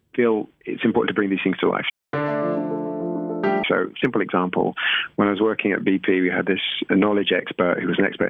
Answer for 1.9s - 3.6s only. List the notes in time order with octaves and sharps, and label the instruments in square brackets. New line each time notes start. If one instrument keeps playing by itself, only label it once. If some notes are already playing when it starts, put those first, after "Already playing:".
[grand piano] D3 D4 [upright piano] A4
[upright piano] A3
F3
D4
A4
A3
F3
D4
A4
[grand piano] G3 G4 [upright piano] A3